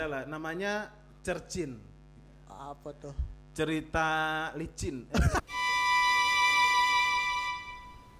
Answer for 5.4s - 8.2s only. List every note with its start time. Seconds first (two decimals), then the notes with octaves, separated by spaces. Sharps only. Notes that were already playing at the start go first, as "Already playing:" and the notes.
5.53 B5 D6